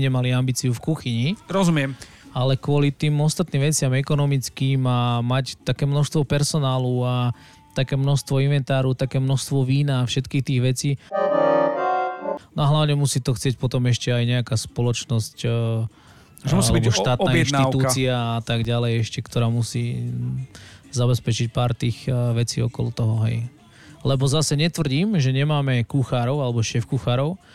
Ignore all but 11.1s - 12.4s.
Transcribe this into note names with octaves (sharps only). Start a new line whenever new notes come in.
D#2 F#3 G#3 D5 D#5 G5
D#3 F3 C#4 D#4 D5 D#5
F#4 C5 F5
F#3 G#3 D4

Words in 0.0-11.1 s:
nemali ambíciu v kuchyni, Rozumiem. Ale kvôli tým ostatným veciam ekonomickým a mať také množstvo personálu a také množstvo inventáru, také množstvo vína a všetkých tých vecí.